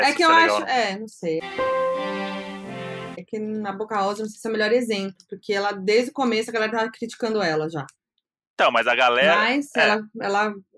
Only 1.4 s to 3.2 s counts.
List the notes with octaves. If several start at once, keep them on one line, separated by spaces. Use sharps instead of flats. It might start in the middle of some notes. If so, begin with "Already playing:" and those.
Already playing: F3 C4 G4
C5
G3 D4 G4
C3 F3 A3 C4 F4